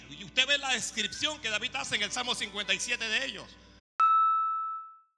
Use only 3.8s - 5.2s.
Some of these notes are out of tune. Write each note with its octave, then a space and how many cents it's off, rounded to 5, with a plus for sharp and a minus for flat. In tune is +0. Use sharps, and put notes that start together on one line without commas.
E6 -10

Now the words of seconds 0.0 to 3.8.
Y usted ve la descripción que David hace en el Salmo 57 de ellos.